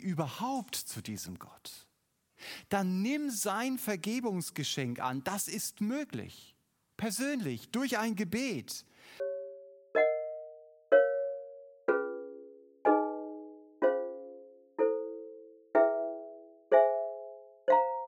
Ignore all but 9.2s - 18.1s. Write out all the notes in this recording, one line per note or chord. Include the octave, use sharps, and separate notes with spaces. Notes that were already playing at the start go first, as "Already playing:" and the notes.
Already playing: G4 C#5
A#4 D#5 F#5
A#4 C#5 F5
C#4 F4 G#4 B4
D#4 G#4 B4 D#5 G#5
C#4 F4 G#4 C5 F5
E4 A4 C5
E4 G#4 B4 E5 G5
G#4 C5 E5 G#5
C5 F5 A#5